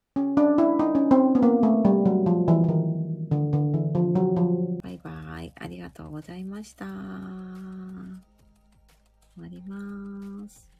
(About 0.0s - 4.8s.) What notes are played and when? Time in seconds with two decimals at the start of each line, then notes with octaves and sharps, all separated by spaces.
0.16 C#4
0.37 D4
0.58 E4
0.79 D#4
0.95 C#4
1.11 C4
1.35 B3
1.42 A#3
1.63 A3
1.85 G3
2.06 F#3
2.26 F3
2.48 E3
2.64 E3
2.69 D#3
3.31 D3
3.53 D3
3.74 E3
3.95 F3
4.15 F#3
4.36 F3